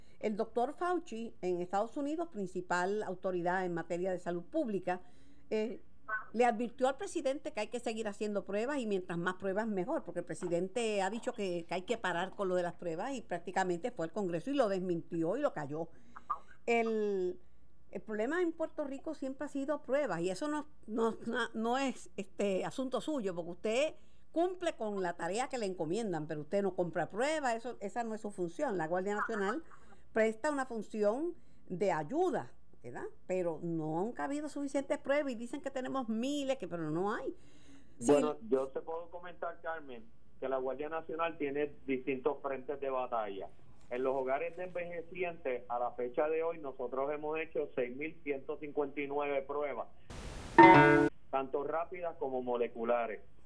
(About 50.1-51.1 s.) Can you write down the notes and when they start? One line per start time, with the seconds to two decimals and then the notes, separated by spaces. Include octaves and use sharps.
50.58 E2 F#3 E4
50.74 D3